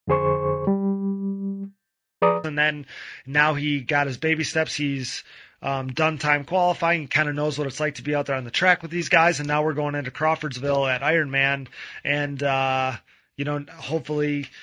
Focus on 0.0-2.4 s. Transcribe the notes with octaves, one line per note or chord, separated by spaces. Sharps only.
F2 D3 G#4 C5 C#6
G3
F3 G#4 B4 D5 A#5 D#6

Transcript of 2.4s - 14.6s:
And then now he got his baby steps. He's um, done time qualifying. He kind of knows what it's like to be out there on the track with these guys. And now we're going into Crawfordsville at Ironman, and uh, you know, hopefully